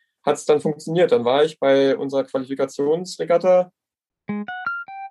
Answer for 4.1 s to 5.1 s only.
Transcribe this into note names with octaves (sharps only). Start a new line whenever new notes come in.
G#3
F#5
F6
G5